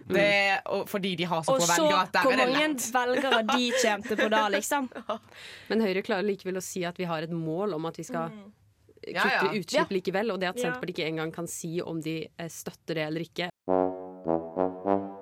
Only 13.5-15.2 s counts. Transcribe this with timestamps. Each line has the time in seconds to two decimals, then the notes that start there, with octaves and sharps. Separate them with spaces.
13.68 F#2
14.26 E2
14.56 F#2
14.85 G2